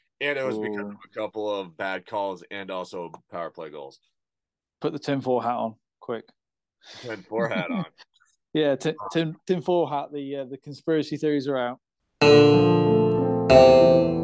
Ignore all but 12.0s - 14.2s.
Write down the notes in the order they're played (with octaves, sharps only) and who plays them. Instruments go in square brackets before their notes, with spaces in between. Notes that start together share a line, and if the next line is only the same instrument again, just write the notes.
[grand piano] A#2 [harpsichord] D3
[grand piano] F3
A3
C4
[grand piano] E2 [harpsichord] C3
[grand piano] E3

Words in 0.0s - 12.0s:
and it was Ooh. because of a couple of bad calls and also power play goals. Put the tin foil hat on, quick. Tin foil hat on. yeah, tin, tin, tin foil hat. The uh, the conspiracy theories are out.